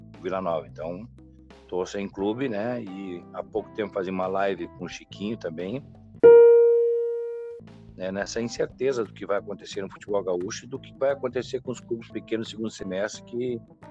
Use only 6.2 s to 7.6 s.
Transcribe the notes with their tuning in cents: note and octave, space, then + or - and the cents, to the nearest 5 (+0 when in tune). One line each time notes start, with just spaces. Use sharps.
A#4 +10